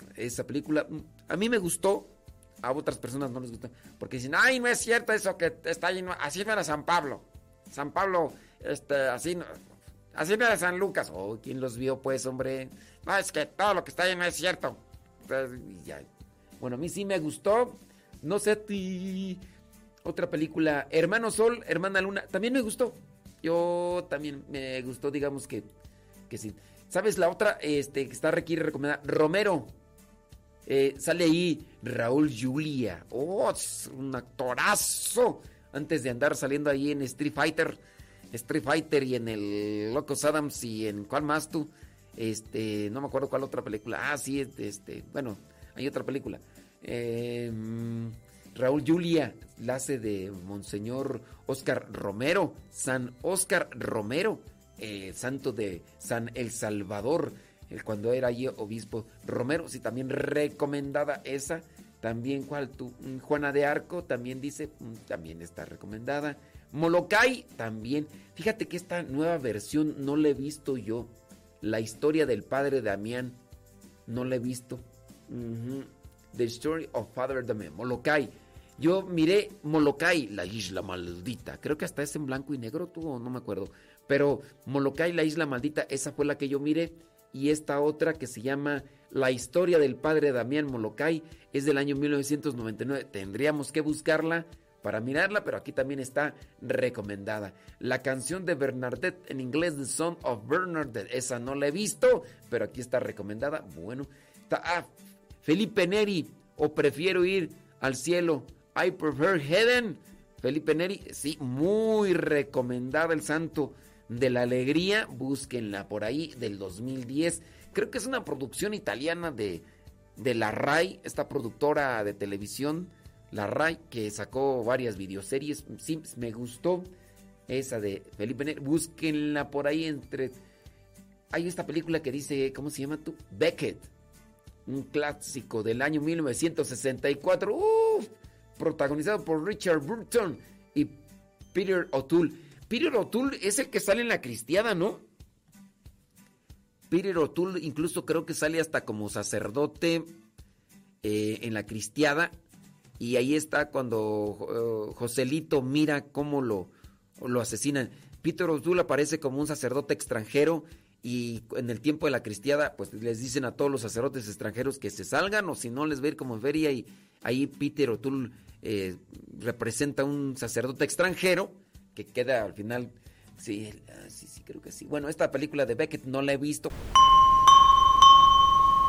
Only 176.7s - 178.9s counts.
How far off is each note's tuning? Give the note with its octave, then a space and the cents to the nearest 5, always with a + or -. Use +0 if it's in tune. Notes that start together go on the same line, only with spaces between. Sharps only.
C6 +25
C#6 -35
C#6 -35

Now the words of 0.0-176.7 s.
Esa película a mí me gustó, a otras personas no les gusta, porque dicen, ay, no es cierto eso que está ahí, así no era San Pablo. San Pablo, este, así no, así era San Lucas. Oh, ¿quién los vio pues, hombre? No, es que todo lo que está ahí no es cierto. Bueno, a mí sí me gustó. No sé ti. Otra película, Hermano Sol, Hermana Luna, también me gustó. Yo también me gustó, digamos que, que sí. ¿Sabes la otra? Este, que está requiere recomendada. Romero. Eh, sale ahí Raúl Julia. Oh, un actorazo. Antes de andar saliendo ahí en Street Fighter. Street Fighter y en el Locos Adams y en cuál más tú. Este, no me acuerdo cuál otra película. Ah, sí, este, bueno, hay otra película. Eh, Raúl Julia, la hace de Monseñor Oscar Romero, San Oscar Romero, eh, santo de San El Salvador, el, cuando era allí obispo Romero, sí, también recomendada esa. También, ¿cuál tú? Juana de Arco también dice, también está recomendada. Molokai también. Fíjate que esta nueva versión no la he visto yo. La historia del padre Damián no la he visto. The Story of Father Damián. Molokai. Yo miré Molokai, la isla maldita. Creo que hasta es en blanco y negro, tú no me acuerdo. Pero Molokai, la isla maldita, esa fue la que yo miré. y esta otra que se llama La historia del padre Damián Molokai es del año 1999. Tendríamos que buscarla para mirarla, pero aquí también está recomendada. La canción de Bernadette en inglés, The Son of Bernadette, esa no la he visto, pero aquí está recomendada. Bueno, está ah, Felipe Neri, o prefiero ir al cielo. I prefer heaven. Felipe Neri, sí, muy recomendada el santo de la alegría. Búsquenla por ahí del 2010. Creo que es una producción italiana de, de la RAI, esta productora de televisión la RAI, que sacó varias videoseries. Sí, me gustó esa de Felipe Neri. Búsquenla por ahí entre... Hay esta película que dice, ¿cómo se llama tú? Beckett. Un clásico del año 1964. Uf, protagonizado por Richard Burton y Peter O'Toole. Peter O'Toole es el que sale en la cristiada, ¿no? Peter O'Toole incluso creo que sale hasta como sacerdote eh, en la cristiada y ahí está cuando eh, Joselito mira cómo lo, lo asesinan. Peter O'Toole aparece como un sacerdote extranjero y en el tiempo de la cristiada pues les dicen a todos los sacerdotes extranjeros que se salgan o si no les va a ir como feria y ahí Peter O'Toole eh, representa un sacerdote extranjero que queda al final Sí, ah, sí, sí, creo que sí. Bueno, esta película de Beckett no la he visto.